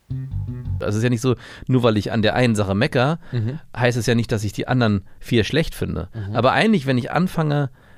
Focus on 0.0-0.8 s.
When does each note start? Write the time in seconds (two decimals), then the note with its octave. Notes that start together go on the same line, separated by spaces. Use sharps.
0.10 C3
0.31 G1
0.48 B2
0.65 F#1